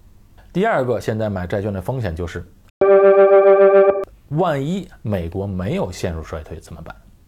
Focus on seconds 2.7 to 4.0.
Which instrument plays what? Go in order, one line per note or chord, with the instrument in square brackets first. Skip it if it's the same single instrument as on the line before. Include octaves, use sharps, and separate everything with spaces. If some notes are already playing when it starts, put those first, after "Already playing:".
[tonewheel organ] G4 D5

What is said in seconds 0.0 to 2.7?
第二个，现在买债券的风险就是，